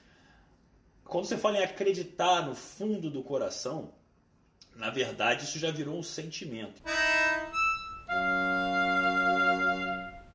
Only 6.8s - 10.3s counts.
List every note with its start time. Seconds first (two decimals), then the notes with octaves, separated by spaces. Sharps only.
6.87 D#4 E4
7.53 E6
8.09 F#2 F5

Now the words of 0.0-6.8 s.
quando você fala em acreditar no fundo do coração, na verdade isso já virou um sentimento.